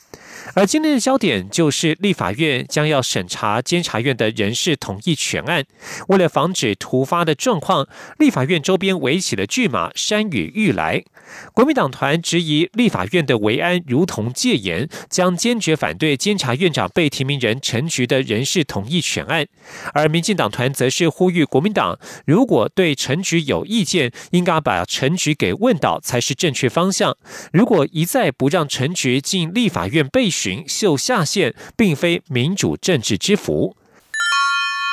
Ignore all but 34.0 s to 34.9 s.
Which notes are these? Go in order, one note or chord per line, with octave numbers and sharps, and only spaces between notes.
A6
F6
A6
C#6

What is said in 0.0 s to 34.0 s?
而今天的焦点就是立法院将要审查监察院的人事同意权案。为了防止突发的状况，立法院周边围起了巨马，山雨欲来。国民党团质疑立法院的维安如同戒严，将坚决反对监察院长被提名人陈菊的人事同意权案。而民进党团则是呼吁国民党，如果对陈菊有意见，应该把陈菊给问到才是正确方向。如果一再不让陈菊进立法院备询，寻秀下限，并非民主政治之福。